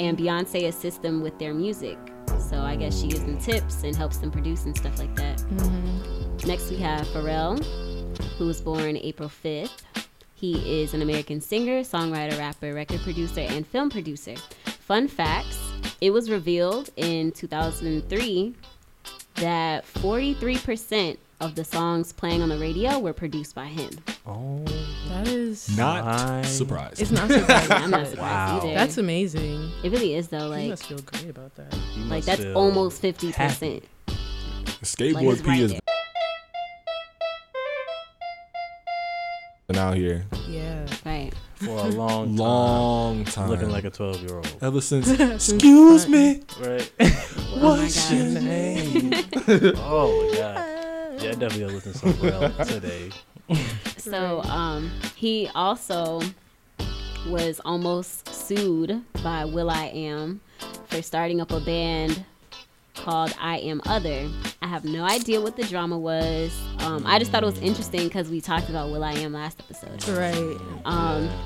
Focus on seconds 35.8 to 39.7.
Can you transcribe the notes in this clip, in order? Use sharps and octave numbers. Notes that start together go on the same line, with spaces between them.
E5
F5
E5
F5
E5
E5
C5
D5
C5
E5
F5
F5
F5